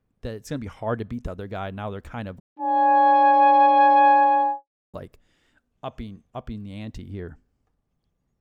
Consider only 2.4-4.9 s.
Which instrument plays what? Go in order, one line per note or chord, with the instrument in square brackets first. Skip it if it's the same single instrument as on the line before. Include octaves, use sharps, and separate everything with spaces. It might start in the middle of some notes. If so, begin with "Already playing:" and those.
[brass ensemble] D4 C#5 G#5